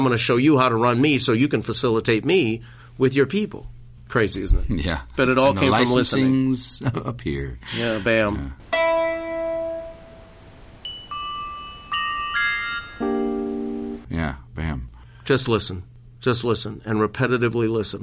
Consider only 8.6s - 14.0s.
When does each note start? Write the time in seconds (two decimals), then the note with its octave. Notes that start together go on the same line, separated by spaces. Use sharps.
8.73 E4
10.85 F#7
11.11 D6
11.92 D6 D#6 A#6 F7 F#7
12.34 F6 G#6 C7
13.00 A#3 D4 G4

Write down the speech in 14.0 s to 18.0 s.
Yeah, bam. Just listen. Just listen and repetitively listen.